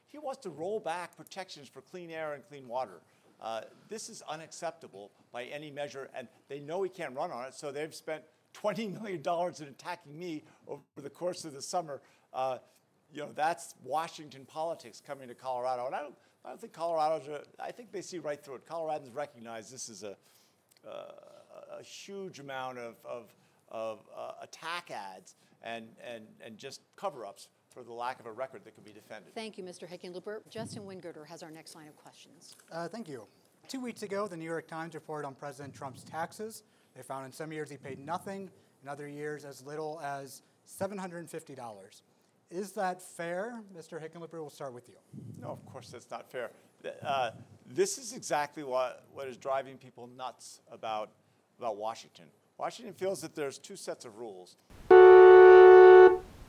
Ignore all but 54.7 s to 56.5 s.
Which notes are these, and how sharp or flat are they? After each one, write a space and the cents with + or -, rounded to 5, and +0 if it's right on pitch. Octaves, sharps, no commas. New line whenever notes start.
F#4 +0 A4 +0